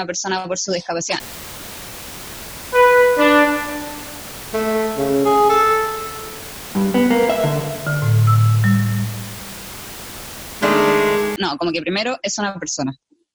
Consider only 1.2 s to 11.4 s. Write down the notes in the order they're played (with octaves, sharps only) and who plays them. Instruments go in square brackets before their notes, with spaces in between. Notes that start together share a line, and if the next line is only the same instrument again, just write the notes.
[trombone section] B4
D4
[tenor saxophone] A3
C#3
G#4
A4
[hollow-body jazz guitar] G2
B3
A#3
E5
D3
[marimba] D3
A2
E6
G3
[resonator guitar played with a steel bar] D#3 A3 D4 [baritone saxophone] G#3